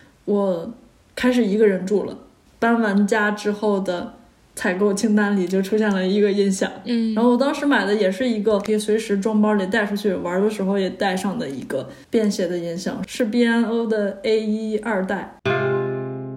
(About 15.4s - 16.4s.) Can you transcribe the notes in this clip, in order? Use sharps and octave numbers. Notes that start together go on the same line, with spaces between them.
C3 G#3 F4